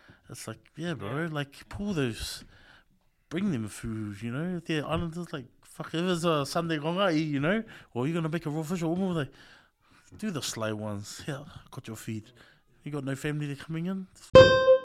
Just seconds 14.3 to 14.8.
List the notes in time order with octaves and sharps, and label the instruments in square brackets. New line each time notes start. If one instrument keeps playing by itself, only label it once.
[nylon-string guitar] C5